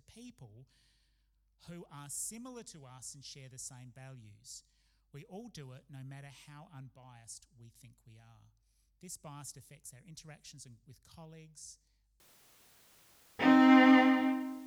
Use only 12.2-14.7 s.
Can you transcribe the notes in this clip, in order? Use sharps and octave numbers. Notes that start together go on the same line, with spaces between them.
C4 D#4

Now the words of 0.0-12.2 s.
people who are similar to us and share the same values. We all do it no matter how unbiased we think we are. This bias affects our interactions with colleagues